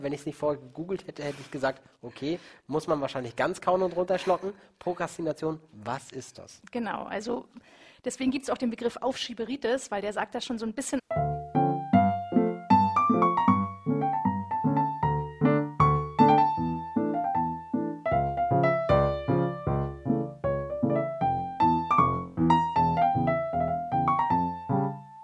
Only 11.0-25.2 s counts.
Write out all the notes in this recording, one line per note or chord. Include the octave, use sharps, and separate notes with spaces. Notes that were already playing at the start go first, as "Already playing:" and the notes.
E5
D2 F5
D3 F3 C#4 G5
G2 F5
F3 A3
G2 A5
D6
F3 A3
C#6
A#5
G2 C#6
D3 A3 C#4
G5
A5
G2 A#5
A5
D3 A3 C#4
A5
D2 A#5
D3 A3 D4
D2 C#6
D3 A3 D4 A5
G5
A5
E2
E3 A3 D4
F5
G5
E2 A5
E3 A3 D4
E5
C#2 F5
F5
C#3 F3
E5
C#2 D5
C#3 F3
C#2
C#3 E3 A3
C#2 C#5
D5
C#3 E3 A3
D5
E5
F1 G5
E2 E3 A5
D6
F1 C#6
E2 E3
A#5
E1 A5
F5
G5
E2 C#3
E5
E1 F5
E5
F5
E2 C#3 G5
C#6
A#5
F2 A5
C#3 G3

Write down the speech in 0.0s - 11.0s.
Wenn ich es nicht vorher gegoogelt hätte, hätte ich gesagt, okay, muss man wahrscheinlich ganz kauen und runterschlocken. Prokrastination, was ist das? Genau, also deswegen gibt es auch den Begriff Aufschieberitis, weil der sagt das schon so ein bisschen